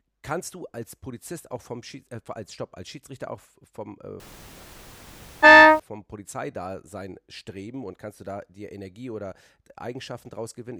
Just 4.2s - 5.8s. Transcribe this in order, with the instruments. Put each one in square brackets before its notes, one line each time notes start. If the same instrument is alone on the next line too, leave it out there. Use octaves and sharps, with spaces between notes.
[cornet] D#4 [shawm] A5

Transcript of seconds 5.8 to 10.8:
vom Polizeidasein streben und kannst du da dir Energie oder Eigenschaften draus gewinnen?